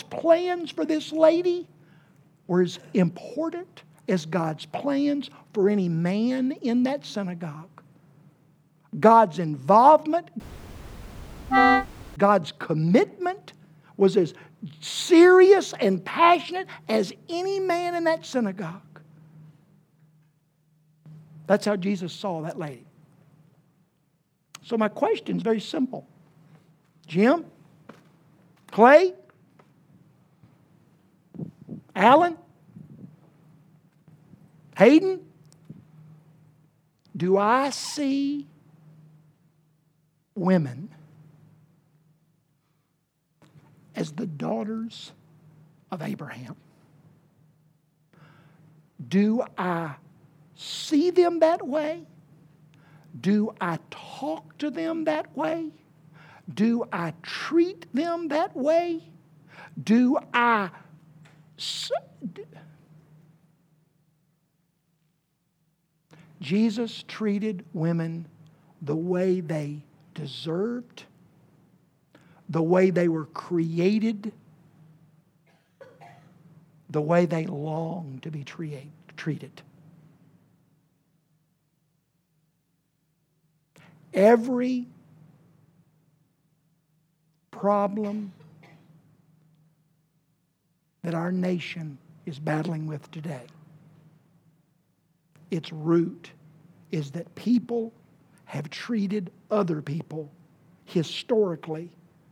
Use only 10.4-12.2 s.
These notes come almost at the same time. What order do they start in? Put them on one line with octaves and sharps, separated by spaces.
C4 G4 B3